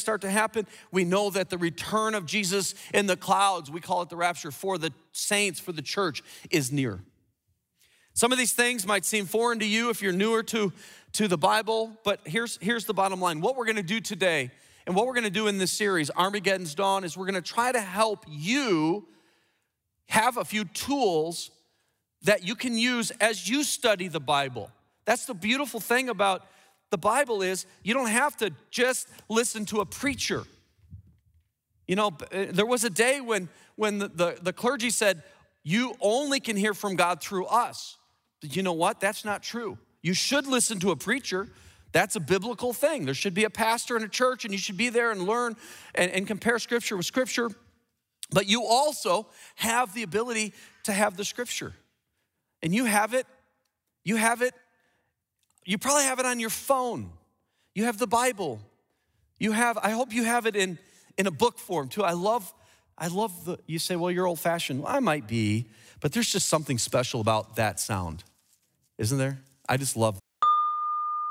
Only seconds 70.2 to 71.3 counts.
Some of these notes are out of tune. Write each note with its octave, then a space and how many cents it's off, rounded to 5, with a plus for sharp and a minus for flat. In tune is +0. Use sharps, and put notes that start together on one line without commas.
D#6 -45